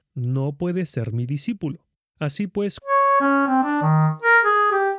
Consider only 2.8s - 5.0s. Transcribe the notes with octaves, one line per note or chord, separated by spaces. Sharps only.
C#5
C#4
C4
D4
D#3
A#4
G#4
G4